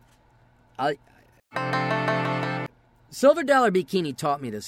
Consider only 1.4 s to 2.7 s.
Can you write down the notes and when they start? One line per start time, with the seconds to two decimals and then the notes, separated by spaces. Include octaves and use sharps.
1.56 C3 F3 C4 D4 A4
1.73 C4
1.91 A3
2.08 A3
2.25 A3
2.43 G3